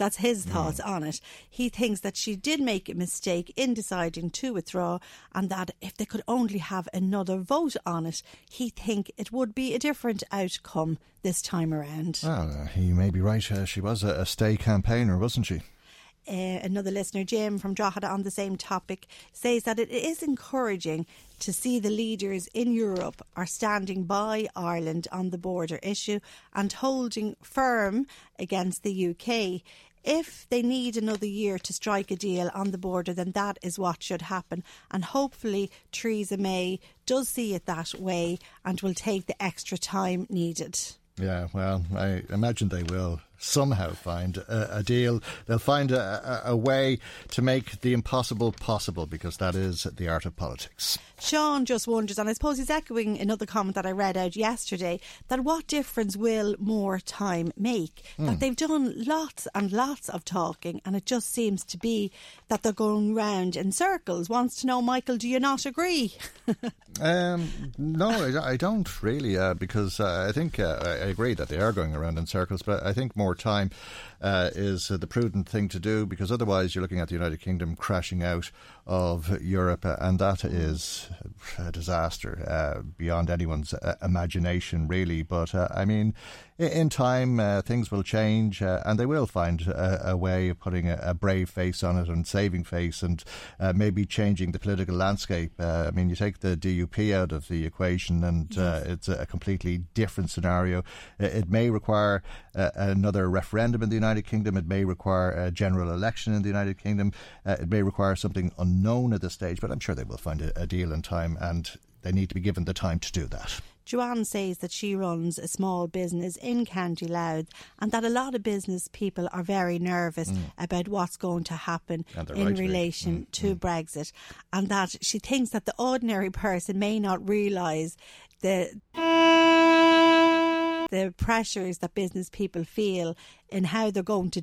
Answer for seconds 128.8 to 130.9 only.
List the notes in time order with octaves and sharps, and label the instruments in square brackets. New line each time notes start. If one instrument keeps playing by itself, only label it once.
[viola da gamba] E4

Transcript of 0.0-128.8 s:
That's his mm. thoughts on it. He thinks that she did make a mistake in deciding to withdraw and that if they could only have another vote on it, he think it would be a different outcome this time around. Well, uh, he may be right. Uh, she was a, a stay campaigner, wasn't she? uh, another listener, Jim from Drogheda, on the same topic, says that it is encouraging to see the leaders in Europe are standing by Ireland on the border issue and holding firm against the UK. If they need another year to strike a deal on the border, then that is what should happen. And hopefully, Theresa May does see it that way and will take the extra time needed. Yeah, well, I imagine they will somehow find a, a deal. They'll find a, a, a, way to make the impossible possible because that is the art of politics. Sean just wonders, and I suppose he's echoing another comment that I read out yesterday, that what difference will more time make? Mm. That they've done lots and lots of talking, and it just seems to be that they're going round in circles. Wants to know, Michael, do you not agree? um, no, I, I, don't really, uh, because uh, I think uh, I agree that they are going around in circles, but I think more more time uh, is uh, the prudent thing to do because otherwise you're looking at the United Kingdom crashing out of Europe, uh, and that is a disaster uh, beyond anyone's uh, imagination, really. But uh, I mean, in time, things will change, and they will find a, a way of putting a, a, brave face on it and saving face, and maybe changing the political landscape. I mean, you take the DUP out of the equation, and yes. it's a completely different scenario. It may require another referendum in the United Kingdom. It may require a general election in the United Kingdom. Uh, it may require something unknown at this stage, but I'm sure they will find a, a deal in time and they need to be given the time to do that. Joanne says that she runs a small business in County Louth and that a lot of business people are very nervous mm. about what's going to happen in right relation to, mm. to mm. Brexit and that she thinks that the ordinary person may not realise the